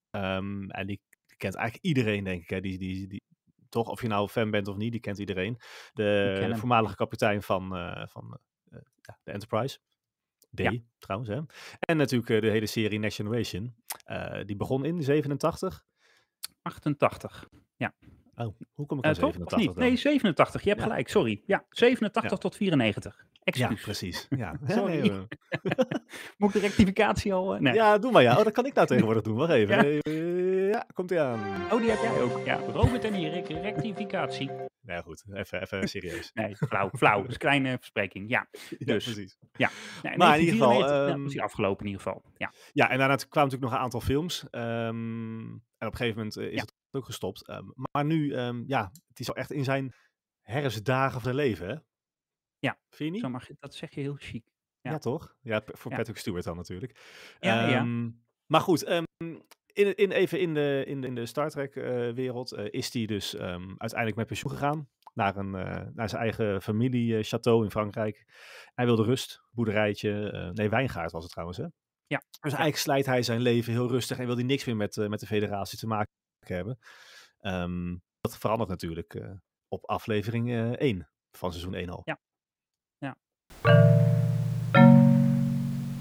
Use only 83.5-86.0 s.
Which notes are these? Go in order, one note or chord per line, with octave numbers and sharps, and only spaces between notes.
A#2 D3 E3
C#3 F#3 A#3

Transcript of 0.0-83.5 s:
Ehm, en die kent eigenlijk iedereen, denk ik. Hè? Die, die, die, toch, of je nou fan bent of niet, die kent iedereen. De voormalige kapitein van, eh, van eh, ja, de Enterprise. D, Ja. trouwens. Hè? En natuurlijk de hele serie Next Generation. Die begon in 87. 88. Oh, hoe kom ik Uh, aan? Of 87 niet? dan? Nee, 87. Je hebt Ja. gelijk, sorry. Ja, 87 Ja. tot 94. Ja, Excuus. precies. Ja, Sorry. Ja, nee, eh. Moet ik de rectificatie al? eh, Nee. ja, doe maar ja. Oh, dat kan ik nou tegenwoordig doen. Wacht even. Ja. Eh, Ja, komt ie aan. Oh, die heb jij ook. Ja, Robert en Erik, rectificatie. Nee, goed. Even, even serieus. Nee, flauw, flauw. Een kleine verspreking. Ja, Ja, Dus. precies. nee, Maar in ieder geval, 1994, nou, ehm, die afgelopen in ieder geval. Ja, Ja, en daarna kwamen natuurlijk nog een aantal films. ehm, en op een gegeven moment eh, is Ja. het ook gestopt. Ehm, maar nu, ehm, ja, het is al echt in zijn herfstdagen van zijn leven, hè? Ja, Vind je niet? zo mag je, dat zeg je heel chic. Ja, Ja. toch? Ja, voor Ja. Patrick Stewart dan natuurlijk. Ja, ja. Ehm, Maar goed, in, in, even in de, in de, in de Star Trek-wereld is hij dus uiteindelijk met pensioen gegaan. Naar, een, eh, naar zijn eigen familie-château in Frankrijk. Hij wilde rust, boerderijtje. eh, nee, wijngaard was het trouwens, hè? Ja. Dus eigenlijk slijt hij zijn leven heel rustig en wil hij niks meer met, eh, met de federatie te maken hebben. Ehm, dat verandert natuurlijk eh, op aflevering eh 1 van seizoen 1 al. Ja.